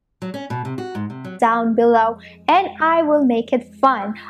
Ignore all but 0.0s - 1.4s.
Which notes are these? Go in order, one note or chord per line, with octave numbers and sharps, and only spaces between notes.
F#3
C#4
B2
C3
F#4
G#2
C3
F#3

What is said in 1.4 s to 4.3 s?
down below and I will make it fun.